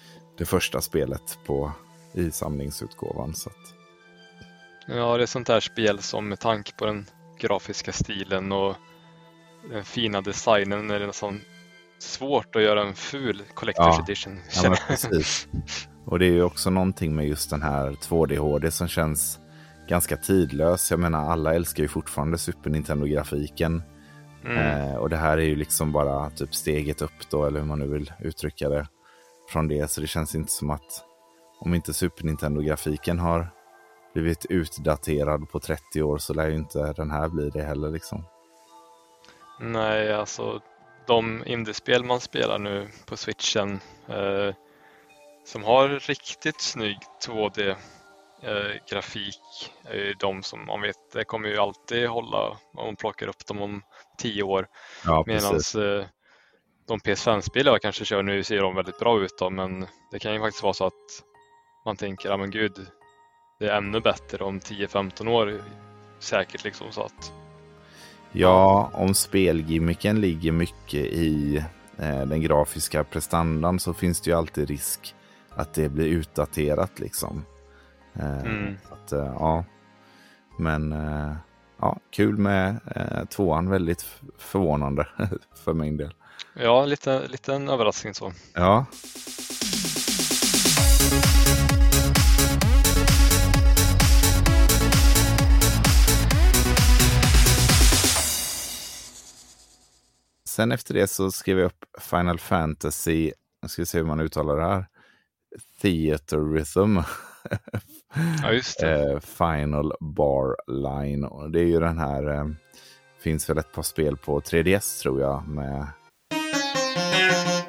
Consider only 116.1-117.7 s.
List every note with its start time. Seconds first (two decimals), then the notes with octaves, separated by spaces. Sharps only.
116.31 D#4
116.53 C#4
116.75 C4
116.96 F3
117.12 F#3
117.29 F3
117.45 F3